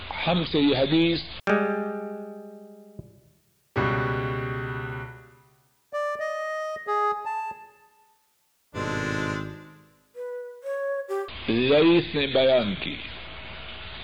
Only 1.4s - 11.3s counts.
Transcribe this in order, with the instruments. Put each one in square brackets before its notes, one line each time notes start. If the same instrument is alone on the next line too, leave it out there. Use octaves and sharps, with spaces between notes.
[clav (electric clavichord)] G3 G#3
[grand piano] C#2 B2 G3
[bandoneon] D5
D#5
G#4
A5
[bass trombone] G#1 [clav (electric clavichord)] G2 B2 A4 [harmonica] G#3 C4 D4
[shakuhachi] B4
C#5
G4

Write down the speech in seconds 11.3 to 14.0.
رئیس نے بیان کی۔